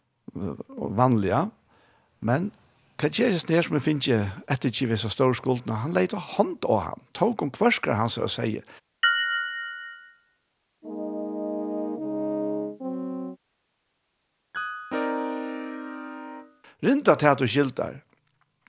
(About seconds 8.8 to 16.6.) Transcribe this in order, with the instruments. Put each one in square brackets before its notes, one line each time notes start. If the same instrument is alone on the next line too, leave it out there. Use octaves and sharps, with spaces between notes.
[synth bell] F6 F#6 A#6 F#7
[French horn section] G#3 A#3 D#4
C#3 G#3 D#4
F#3 C4
[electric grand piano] D#6 F#6 G#6
C4 D#4 A#4 D5